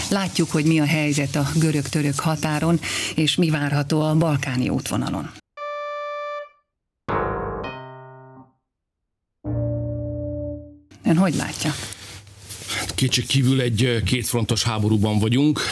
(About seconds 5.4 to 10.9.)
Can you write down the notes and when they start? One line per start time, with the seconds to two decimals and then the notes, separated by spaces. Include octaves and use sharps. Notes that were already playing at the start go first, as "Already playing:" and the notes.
5.57 D5
7.09 G1 C2 G#2 D3 D#3 F#3
7.64 C3 D#5
9.45 B1 E2 A#2 D4